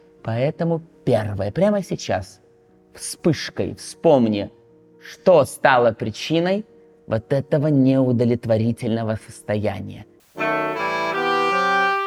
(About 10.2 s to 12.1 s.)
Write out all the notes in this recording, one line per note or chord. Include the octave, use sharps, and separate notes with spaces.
F#2 D#3 F#3 A3
A2 E3 G3 E4
C3 E3 B3 G4
C3 F#3 C4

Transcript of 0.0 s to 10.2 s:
Поэтому первое, прямо сейчас, вспышкой вспомни, что стало причиной вот этого неудовлетворительного состояния